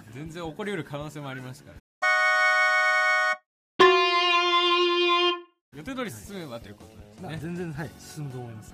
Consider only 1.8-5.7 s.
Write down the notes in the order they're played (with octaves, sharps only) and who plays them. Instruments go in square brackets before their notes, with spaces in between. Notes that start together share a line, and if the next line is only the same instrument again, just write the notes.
[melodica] D#5 F#5 C#6
[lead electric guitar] F4 [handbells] F#4 C6 A6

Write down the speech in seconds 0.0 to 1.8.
全然起こりうる可能性もありますから。